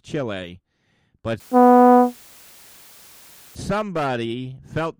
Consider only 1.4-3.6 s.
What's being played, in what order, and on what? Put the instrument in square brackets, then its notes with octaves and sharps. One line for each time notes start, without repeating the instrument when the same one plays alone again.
[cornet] B3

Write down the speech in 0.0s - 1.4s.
Chile, but